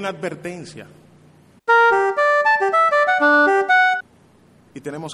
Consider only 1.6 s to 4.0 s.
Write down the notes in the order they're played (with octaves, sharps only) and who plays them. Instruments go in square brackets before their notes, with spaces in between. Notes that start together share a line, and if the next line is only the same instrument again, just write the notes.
[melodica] A#4
G4
D5
A5
G4
E5
D5
F#5
D4
G4
F#5